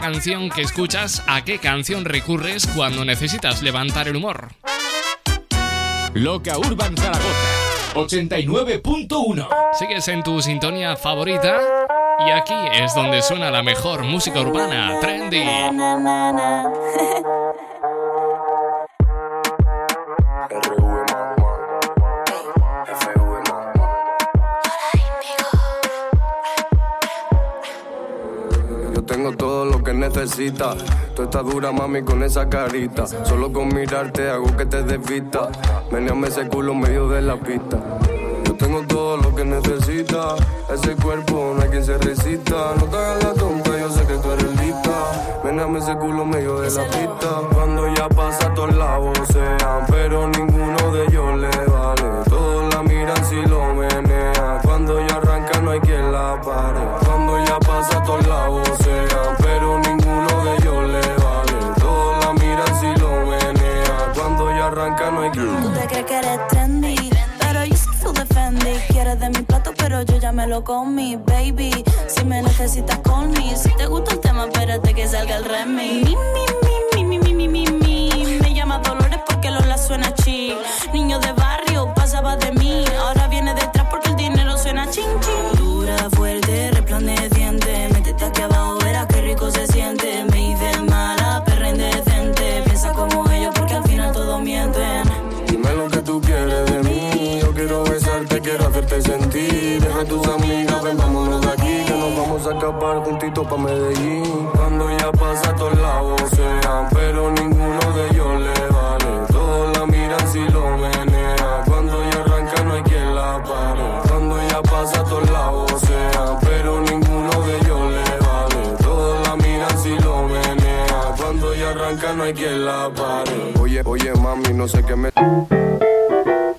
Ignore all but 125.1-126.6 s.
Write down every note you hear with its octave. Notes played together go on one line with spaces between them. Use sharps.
D#3 E4 F4 C#5 F5 G#5
D2 F#3 A3 G4 C5 D#5
A4 E5 F5
E4 F#4 G4 D5 F#5
F4 F#4 A#4 B4 E5 G5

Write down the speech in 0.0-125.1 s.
canción que escuchas? ¿A qué canción recurres cuando necesitas levantar el humor? Loca Urban Zaragoza 89.1 Sigues en tu sintonía favorita y aquí es donde suena la mejor música urbana, trendy. tengo todo lo que necesitas. Tú estás dura, mami, con esa carita. Solo con mirarte hago que te desvista. Meneame ese culo en medio de la pista. Yo tengo todo lo que necesitas. Ese cuerpo no hay quien se resista. No te hagas la tonta, yo sé que tú eres lista. Meneame ese culo en medio de la pista. Cuando ya pasa, todos lados sean. Pero ninguno de ellos le vale. Todos la miran si lo menea. Cuando ya arranca, no hay quien la pare. Cuando ya pasa, todos lados sean. Pero yo ya me lo comí, baby. Si me necesitas, call me. Si te gusta el tema, espérate que salga el remix. Mi, mi, mi, mi, mi, mi, mi, mi. Me llama Dolores porque Lola suena chic. Niño de barrio, pasaba de mí. Ahora viene detrás porque el dinero suena ching, ching. Dura, fuerte, resplandeciente. Métete aquí abajo, hacerte sentir. Deja a tus amigas, ven, vámonos de aquí. Que nos vamos a escapar juntitos pa' Medellín. Cuando ya pasa, todos lados sean. Pero ninguno de ellos le vale. Todos la miran si lo menea. Cuando ya arranca, no hay quien la pare. Cuando ya pasa, todos lados sean. Pero ninguno de ellos le vale. Todos la miran si lo menea. Cuando ya arranca, no hay quien la pare. Oye, mami, no sé qué me